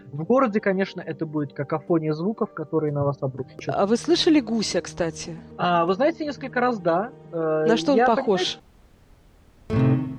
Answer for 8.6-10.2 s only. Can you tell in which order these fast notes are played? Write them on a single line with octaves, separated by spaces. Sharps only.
A3 A2 C3 D#3